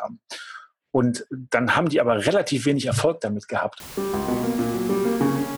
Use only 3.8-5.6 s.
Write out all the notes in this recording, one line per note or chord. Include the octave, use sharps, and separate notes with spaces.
G3
C#2
B2
A#3
A#2
F#3
G3
A#3
C#3
C#4